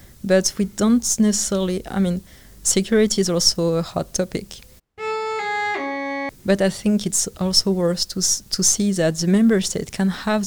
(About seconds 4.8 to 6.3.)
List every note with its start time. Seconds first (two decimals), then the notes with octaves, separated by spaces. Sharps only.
4.99 A4
5.39 G#4
5.76 C#4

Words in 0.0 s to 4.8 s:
but we don't necessarily i mean security is also a hot topic